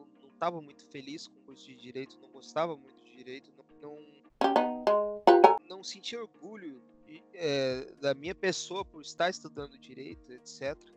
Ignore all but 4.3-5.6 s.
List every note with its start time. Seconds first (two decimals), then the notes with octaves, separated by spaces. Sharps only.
4.41 C#4 G4
4.56 B3 D#4
4.87 G#3
5.27 F4 G4 B4
5.44 A4 G#5 A#5